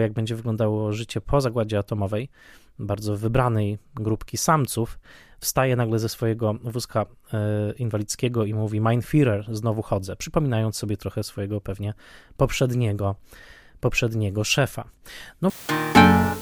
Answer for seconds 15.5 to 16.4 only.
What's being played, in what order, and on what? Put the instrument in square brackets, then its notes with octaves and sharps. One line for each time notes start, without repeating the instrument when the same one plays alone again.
[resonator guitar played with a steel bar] A#2 D#3
[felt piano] F#1 [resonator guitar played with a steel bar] A#2 D4 G#5 [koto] A4 G5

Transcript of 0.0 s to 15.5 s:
jak będzie wyglądało życie po zagładzie atomowej, bardzo wybranej grupki samców, wstaje nagle ze swojego wózka e, inwalidzkiego i mówi: Mein Führer, znowu chodzę, przypominając sobie trochę swojego pewnie poprzedniego, poprzedniego szefa. No